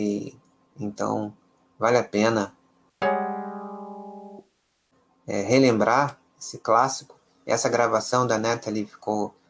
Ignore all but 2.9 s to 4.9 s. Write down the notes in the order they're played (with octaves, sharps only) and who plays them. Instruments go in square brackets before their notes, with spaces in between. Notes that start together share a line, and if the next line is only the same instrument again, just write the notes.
[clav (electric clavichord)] G3 G#3 [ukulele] G#4 C#5 F#5